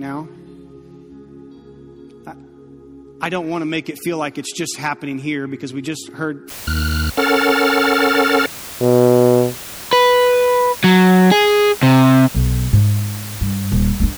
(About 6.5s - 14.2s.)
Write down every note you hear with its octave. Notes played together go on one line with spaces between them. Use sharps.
D#2 F6 F#6
C#4 A4 A#4 F#5 F6 A6
B2
B4
F#3
G#4
C3
B1
G#2
G2
D#1
G3 D4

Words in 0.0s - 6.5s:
now. I don't want to make it feel like it's just happening here because we just heard